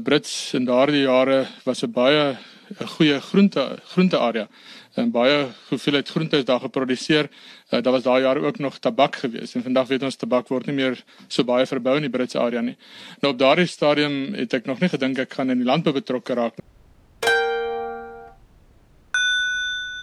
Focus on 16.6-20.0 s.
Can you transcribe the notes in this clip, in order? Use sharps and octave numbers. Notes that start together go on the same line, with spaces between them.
A#3 G5
F#6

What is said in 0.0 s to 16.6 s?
Brits in daardie jare was 'n baie 'n goeie groente groente area en baie hoeveelheid groente is daar geproduseer. Uh, daar was daai jare ook nog tabak gewees en vandag weet ons tabak word nie meer so baie verbou in die Britse area nie. Nou op daardie stadium het ek nog nie gedink ek gaan in die landbou betrokke raak